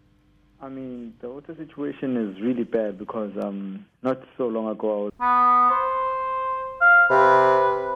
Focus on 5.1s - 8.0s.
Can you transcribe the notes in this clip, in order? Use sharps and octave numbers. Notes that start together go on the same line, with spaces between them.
B3
C5
F5
C3 B4